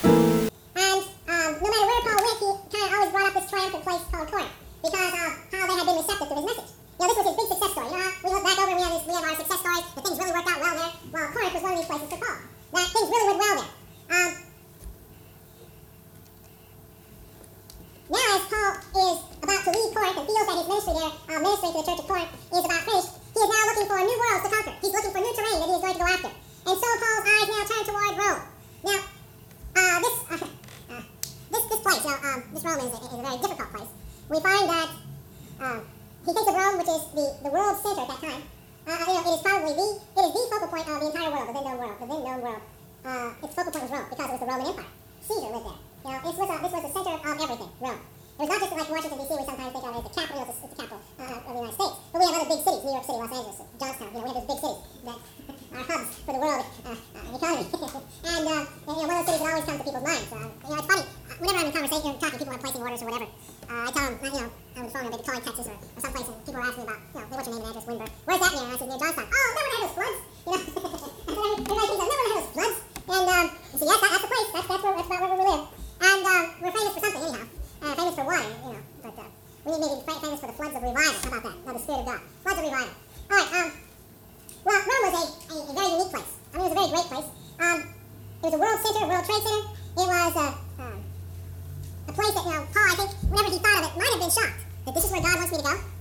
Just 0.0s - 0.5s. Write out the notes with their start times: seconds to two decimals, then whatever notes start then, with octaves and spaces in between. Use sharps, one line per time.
0.04 E3 A3 A#3 C4 E4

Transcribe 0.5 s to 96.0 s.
And um, no matter where Paul went, he kind of always brought up this triumphant place called Corinth because of how they had been receptive to his message. You know, this was his big success story. You know how we look back over and we have, this, we have our success stories, that things really worked out well there. Well, Corinth was one of these places for Paul. That things really went well there. Um, now, as Paul is about to leave Corinth and feels that his ministry there, uh, ministering to the church of Corinth, is about finished, he is now looking for new worlds to conquer. He's looking for new terrain that he is going to go after. And so Paul's eyes now turn toward Rome. Now, uh, this, uh, uh, this, this place, you know, um, this Rome is a, is a very difficult place. We find that uh, he thinks of Rome, which is the, the world center at that time. Uh, you know, it is probably the it is the focal point of the entire world, the then known world, the then known world. Uh, its focal point was Rome because it was the Roman Empire. Caesar lived there. You know, this was a, this was the center of everything. Rome. It was not just like Washington D.C. We sometimes think of it as the capital. It's, the capital uh, of the United States. But we have other big cities: New York City, Los Angeles, Johnstown. You know, we have those big cities that are hubs for the world uh, uh, economy. and, uh, you know, one of those cities that always comes to people's minds. Uh, you know, it's funny. Whenever I'm in conversation, talking to people about placing orders or whatever, uh, I tell them, you know, on the phone, or maybe calling Texas or, or someplace, and people are asking me about, you know, hey, what's your name and address, Windber? Where's that near? I said, near Johnstown. Oh, never had those floods. You know, everybody thinks I've never had those floods. And um, said, yes, that, that's the place. That's, that's, where, that's about where we live. And um, we're famous for something, anyhow. Uh, famous for water, you know. But uh, we need maybe fa- famous for the floods of revival. How about that? No, the Spirit of God. Floods of revival. All right. Um, well, Rome was a, a, a very unique place. I mean, it was a very great place. Um, it was a world center, world trade center. It was a, um, a place that, you know, Paul, I think, whenever he thought of it, might have been shocked that this is where God wants me to go.